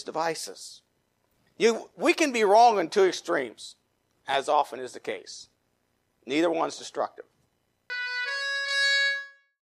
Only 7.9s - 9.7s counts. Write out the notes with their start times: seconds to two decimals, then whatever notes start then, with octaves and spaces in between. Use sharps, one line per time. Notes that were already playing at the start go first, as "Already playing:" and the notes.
Already playing: B4
8.26 C#5
8.67 C#5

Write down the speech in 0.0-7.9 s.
devices. You, we can be wrong in two extremes, as often is the case. Neither one's destructive.